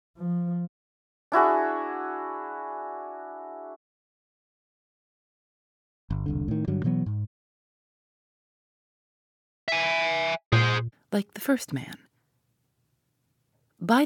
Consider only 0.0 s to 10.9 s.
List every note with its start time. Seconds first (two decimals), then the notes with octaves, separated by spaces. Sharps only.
0.18 F3
1.32 D4 E4 F#4 G#4
6.10 G1
6.26 E1 C2 D3
6.48 A2 D#3
6.67 G2 D3 F#3
6.84 B2 E3 F#3 B3
7.06 G#2
9.68 E5 G#5
10.52 A#2 G#4 C5